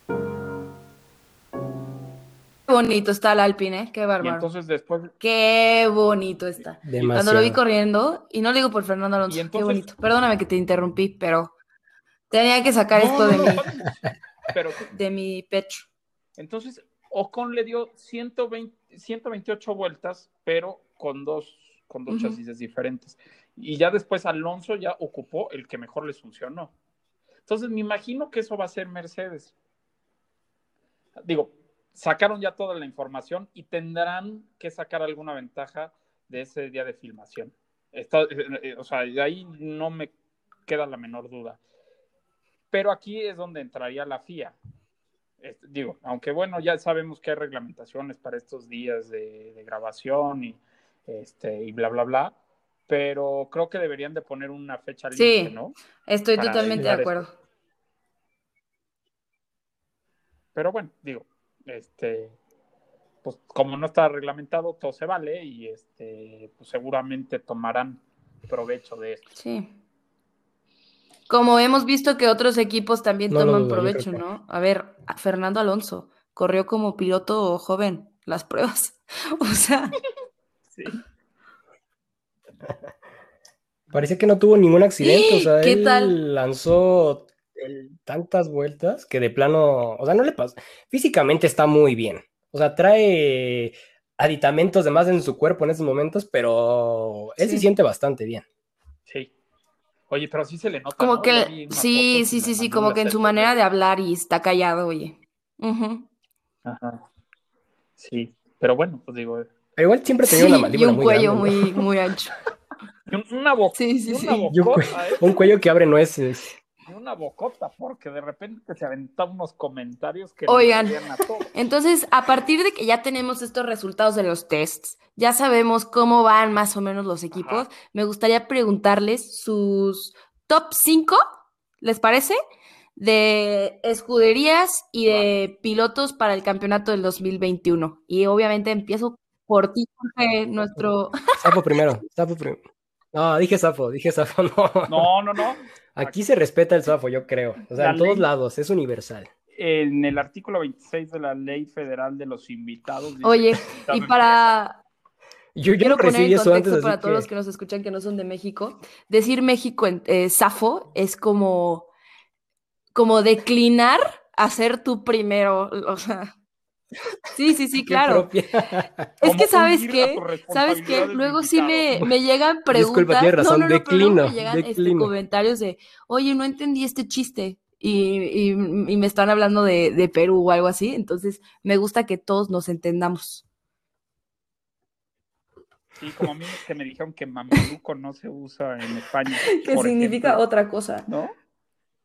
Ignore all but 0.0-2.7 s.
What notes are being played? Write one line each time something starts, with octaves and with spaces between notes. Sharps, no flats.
F#2 C#3 G#3 A#4
C#2 C3 F#3 C#4 C#5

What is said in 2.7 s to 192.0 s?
bonito está el Alpine, ¿eh? Qué Y bárbaro. entonces después, Qué bonito está. Cuando lo vi corriendo, y no lo digo por Fernando Alonso, Y qué bonito. Perdóname que te interrumpí, pero tenía que sacar No, esto de, no, padre. Pero de mi pecho. entonces Ocon le dio 120, 128 vueltas, pero con dos, con dos Ujú. chasis diferentes. Y ya después Alonso ya ocupó el que mejor les funcionó. Entonces me imagino que eso va a ser Mercedes. Digo, sacaron ya toda la información y tendrán que sacar alguna ventaja de ese día de filmación. Está- eh, eh, o sea, de ahí no me queda la menor duda. Pero aquí es donde entraría la FIA. Digo, aunque bueno, ya sabemos que hay reglamentaciones para estos días de, de grabación y, este, y bla, bla, bla, pero creo que deberían de poner una fecha Sí. límite, ¿no? Estoy Para totalmente de acuerdo. Pero bueno, digo, este, pues como no está reglamentado, todo se vale y este, pues seguramente tomarán provecho de esto. Sí. Como hemos visto que otros equipos también No toman provecho, ¿no? A ver, a Fernando Alonso corrió como piloto joven las pruebas. O sea, Sí. Parece que no tuvo ningún accidente, o sea, ¿Qué él tal? lanzó eh, tantas vueltas que de plano, o sea, no le pasa. Físicamente está muy bien. O sea, trae aditamentos de más en su cuerpo en estos momentos, pero él se siente bastante bien. Sí. Oye, pero sí se le nota. como que, sí, sí, y sí, sí, como que en su manera de hablar y está callado, oye. Ajá. Sí, pero bueno, pues digo, Pero igual siempre tenía Sí, una y mandíbula un muy cuello grande, ¿no? muy, muy ancho. y un- una boca, Sí, sí, y sí. una Y un, ¿eh? un cuello que abre nueces. Una bocota, porque de repente se aventaba unos comentarios que Oigan. salían a todo. Entonces, a partir de que ya tenemos estos resultados de los tests, ya sabemos cómo van más o menos los equipos, Ajá. me gustaría preguntarles sus top 5, ¿les parece? De escuderías y de pilotos para el campeonato del 2021. Y obviamente empiezo por ti, Jorge, nuestro... Sapo primero, sapo primero. No, dije sapo, dije sapo, no. No, no, no. Aquí se respeta el sapo, yo creo. O sea, La en todos ley- lados, es universal. En el artículo 26 de la Ley Federal de los Invitados. dice Oye, y para, Yo, yo Quiero no poner en eso antes, contexto para todos que- los que nos escuchan que no son de México. Decir México en eh, Safo es como, como declinar a ser tú primero. O sea, sí, sí, sí, claro. Es que sabes qué, sabes qué, luego sí me, me llegan preguntas. Disculpa, tienes razón, no, declino, me llegan este, comentarios de, oye, no entendí este chiste. Y, y- y me están hablando de, de Perú o algo así. Entonces, me gusta que todos nos entendamos. Sí, como a mí que me dijeron que mameluco no se usa en España. Que significa ejemplo, otra cosa. ¿No?